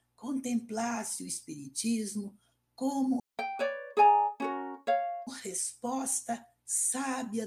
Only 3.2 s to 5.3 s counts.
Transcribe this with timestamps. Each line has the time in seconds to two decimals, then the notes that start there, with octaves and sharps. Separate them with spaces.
3.39 G5
3.59 B4 C#5 D5
3.97 G#4 D5 G#5 A#5
4.40 C#4 F#4 A#4
4.87 C#5 F5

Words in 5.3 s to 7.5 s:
resposta sábia